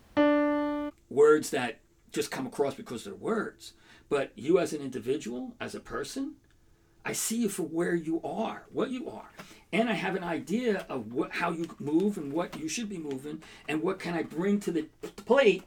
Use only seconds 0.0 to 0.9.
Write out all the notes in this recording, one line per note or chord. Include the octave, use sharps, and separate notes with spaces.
D4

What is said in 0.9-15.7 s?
words that just come across because they're words. But you as an individual, as a person, I see you for where you are, what you are. And I have an idea of what, how you move and what you should be moving and what can I bring to the plate,